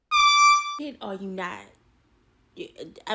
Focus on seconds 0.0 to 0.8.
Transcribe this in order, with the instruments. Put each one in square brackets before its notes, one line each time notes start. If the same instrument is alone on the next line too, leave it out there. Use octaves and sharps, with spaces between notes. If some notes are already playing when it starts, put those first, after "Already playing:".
[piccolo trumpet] D6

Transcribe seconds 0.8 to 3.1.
it or you not. I